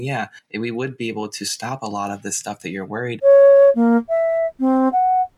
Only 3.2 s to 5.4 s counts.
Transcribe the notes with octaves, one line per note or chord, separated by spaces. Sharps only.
C#5
A#3
E5
C4
F#5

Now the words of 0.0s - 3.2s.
yeah, we would be able to stop a lot of this stuff that you're worried